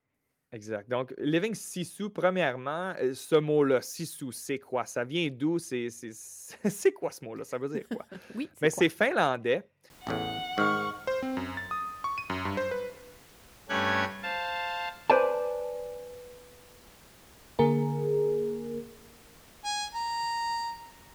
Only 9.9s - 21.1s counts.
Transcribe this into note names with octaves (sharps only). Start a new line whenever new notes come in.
A1 E2 A2 F#5
G#2 D#3 C#6 F6
C5
C4
F#2
A6
D#6
C#6
D#7
F#2
G2
C5
B4
G2 A3 C#4 G4 F#6 G#6
C5 F5 A5
B4 C5 D5 G#5 A5
D3 A#3 G#4 A#4
G#5
A#5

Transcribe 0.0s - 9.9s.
Exact. Donc, Living Sissou, premièrement, euh, ce mot-là, Sissou, c'est quoi? Ça vient d'où? C'est quoi ce mot-là? Ça veut dire quoi? oui. Mais c'est finlandais,